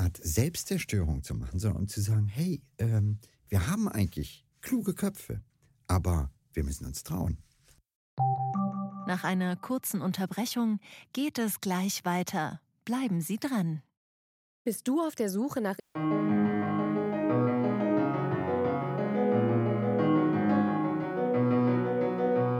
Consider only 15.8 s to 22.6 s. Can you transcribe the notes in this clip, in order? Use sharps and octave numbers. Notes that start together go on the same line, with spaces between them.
D#3
G#3
G#2
G#2
D#3
G#3
G#3
D#4
B2
B2
G#3
D#4
C#3
F#3
F#2
B3
C#3
F#3
G#3
B3
A#2
A#2
G#3
B3
D#3
F#3
G#2
C#4
D#3
F#3
F#3
B3
B2
B2
F#3
B3
F#3
B3
B2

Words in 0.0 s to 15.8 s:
Art Selbstzerstörung zu machen, sondern um zu sagen, hey, ähm, wir haben eigentlich kluge Köpfe, aber wir müssen uns trauen. Nach einer kurzen Unterbrechung geht es gleich weiter. Bleiben Sie dran. Bist du auf der Suche nach